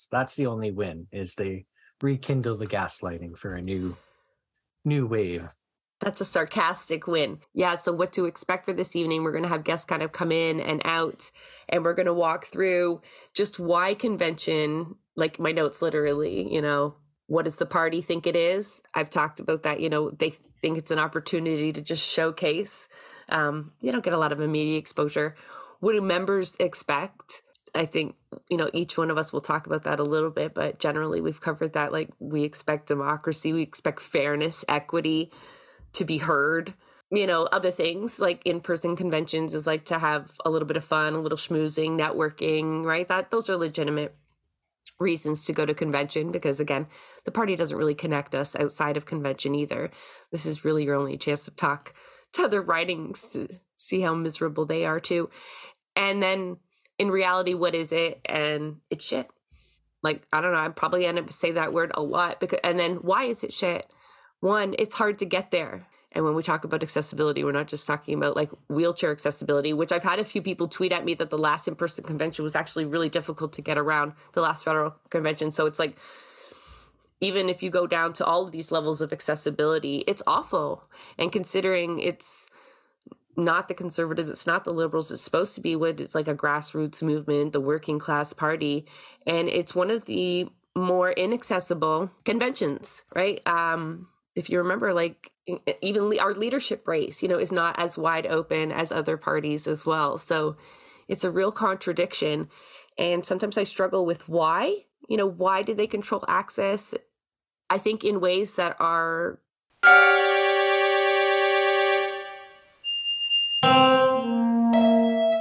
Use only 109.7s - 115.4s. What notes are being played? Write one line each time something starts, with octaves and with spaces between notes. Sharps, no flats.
G4 C#5 D5 F#5 F6
F7
C4
A#3
E5